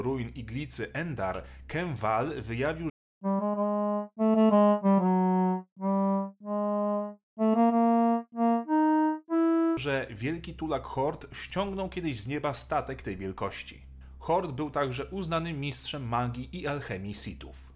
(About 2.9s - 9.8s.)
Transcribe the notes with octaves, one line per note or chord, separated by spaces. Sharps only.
G3
G#3
G#3
A3
A3
G#3
G3
F#3
G3
G#3
A3
A#3
A#3
A#3
D#4
E4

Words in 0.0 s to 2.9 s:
ruin iglicy Endar, Ken Val wyjawił,